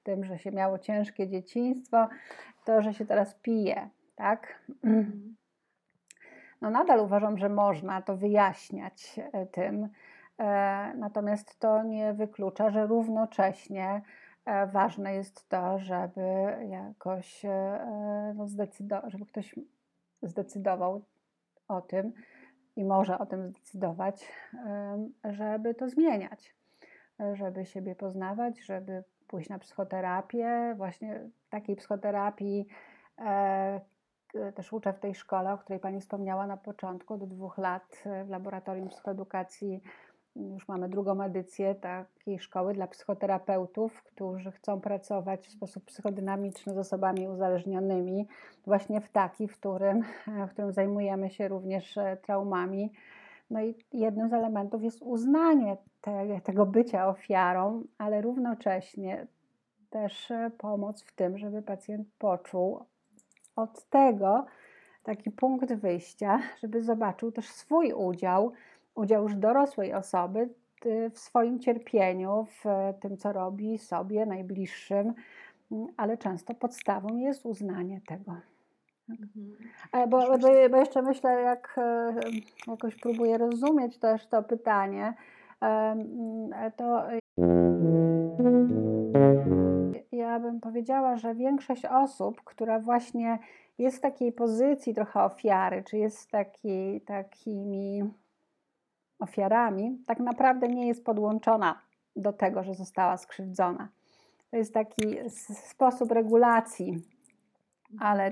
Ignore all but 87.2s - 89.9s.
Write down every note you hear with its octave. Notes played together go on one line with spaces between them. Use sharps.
F2
E3
B3
A2
C#3
F#2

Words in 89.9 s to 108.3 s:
ja bym powiedziała, że większość osób, która właśnie jest w takiej pozycji trochę ofiary, czy jest taki, takimi ofiarami, tak naprawdę nie jest podłączona do tego, że została skrzywdzona. To jest taki sposób regulacji, ale